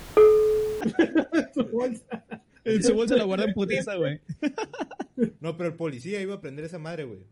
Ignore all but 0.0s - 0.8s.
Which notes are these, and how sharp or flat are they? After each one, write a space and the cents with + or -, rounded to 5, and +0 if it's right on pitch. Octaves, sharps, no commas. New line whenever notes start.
A4 -40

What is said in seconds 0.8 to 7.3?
su bolsa. En su bolsa lo guarda en putiza, güey. No, pero el policía iba a prender esa madre, güey.